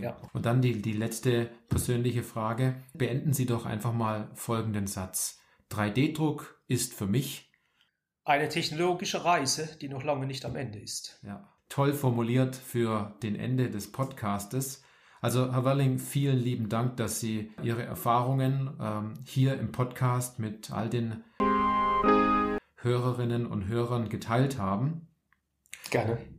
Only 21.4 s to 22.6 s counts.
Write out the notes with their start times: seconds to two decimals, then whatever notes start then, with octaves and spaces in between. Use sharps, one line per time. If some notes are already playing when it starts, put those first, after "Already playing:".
Already playing: G#3 C4 G4 C6
22.03 G#3 C4 D#4 G#4 D#6